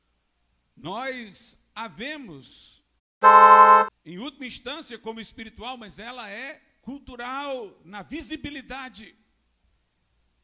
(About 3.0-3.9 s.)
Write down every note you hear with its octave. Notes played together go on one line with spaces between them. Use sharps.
G#3 A4 C5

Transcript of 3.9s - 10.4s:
em última instância, como espiritual, mas ela é cultural, na visibilidade.